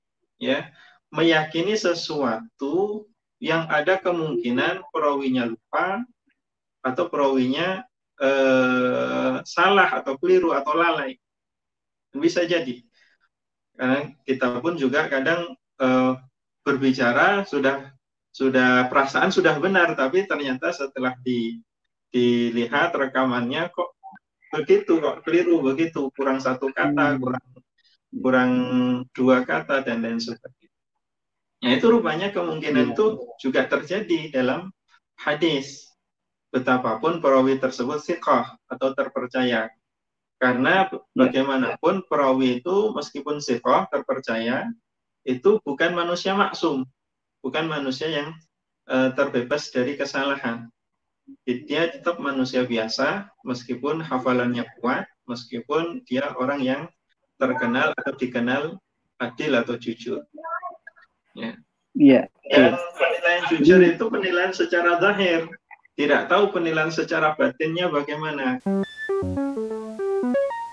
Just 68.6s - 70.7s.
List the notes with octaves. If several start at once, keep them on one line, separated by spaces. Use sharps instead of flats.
G3
A6
G4
F#2
C#4
A3
A3
G4
B3
C#5
A#5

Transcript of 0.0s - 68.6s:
ya meyakini sesuatu yang ada kemungkinan perawinya lupa atau perawinya e, salah atau keliru atau lalai. Bisa jadi. Karena kita pun juga kadang e, berbicara sudah sudah perasaan sudah benar tapi ternyata setelah di, dilihat rekamannya kok begitu kok keliru begitu kurang satu kata hmm. kurang kurang dua kata dan lain sebagainya. Nah itu rupanya kemungkinan itu hmm. juga terjadi dalam hadis betapapun perawi tersebut sikoh atau terpercaya karena bagaimanapun perawi itu meskipun sikoh terpercaya itu bukan manusia maksum bukan manusia yang uh, terbebas dari kesalahan. dia tetap manusia biasa meskipun hafalannya kuat, meskipun dia orang yang terkenal atau dikenal adil atau jujur. Ya. Iya. Penilaian jujur itu penilaian secara zahir. Tidak tahu penilaian secara batinnya bagaimana